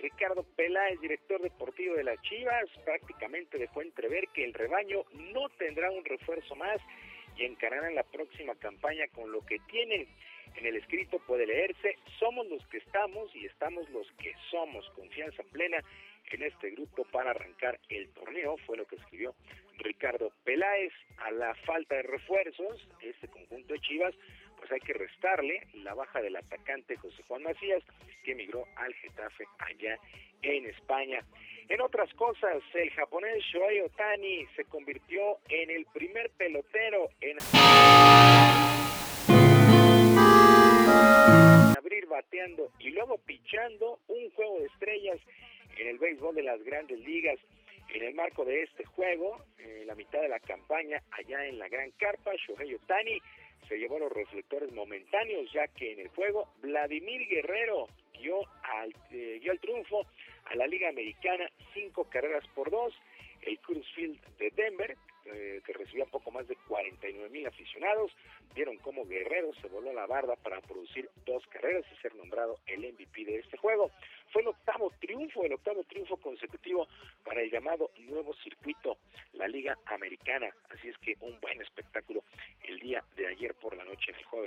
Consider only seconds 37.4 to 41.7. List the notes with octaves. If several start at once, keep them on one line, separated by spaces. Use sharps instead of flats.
D4 G#4
C#2 A2 C#3 G#3 B3 F4
A3 F4
A#3 G4 G#4 B5
C#4 D#5
A2 E3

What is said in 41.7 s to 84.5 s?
abrir bateando y luego pichando un juego de estrellas en el béisbol de las grandes ligas. En el marco de este juego, en la mitad de la campaña, allá en la Gran Carpa, Shohei Otani se llevó los reflectores momentáneos, ya que en el juego Vladimir Guerrero dio al, eh, el triunfo a la Liga Americana cinco carreras por dos. El Cruz Field de Denver eh, que recibía poco más de 49 mil aficionados, vieron cómo Guerrero se voló la barda para producir dos carreras y ser nombrado el MVP de este juego. Fue el octavo triunfo, el octavo triunfo consecutivo para el llamado nuevo circuito, la Liga Americana. Así es que un buen espectáculo el día de ayer por la noche en el Juego